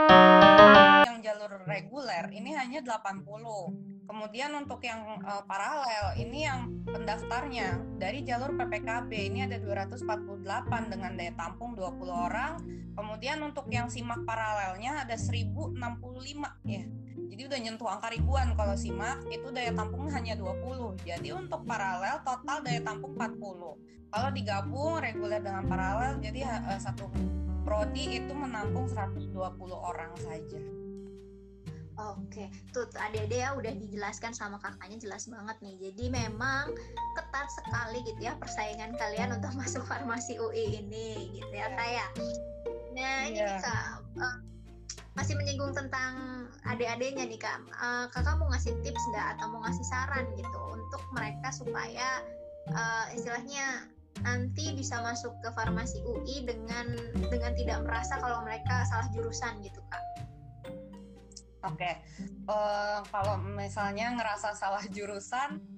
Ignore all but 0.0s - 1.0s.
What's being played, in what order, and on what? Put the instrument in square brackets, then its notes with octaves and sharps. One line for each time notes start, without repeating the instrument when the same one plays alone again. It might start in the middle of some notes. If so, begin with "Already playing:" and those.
Already playing: [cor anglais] D#4
[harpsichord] F#3
G3
G#3
[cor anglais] C#4
[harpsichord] G3 [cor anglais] D4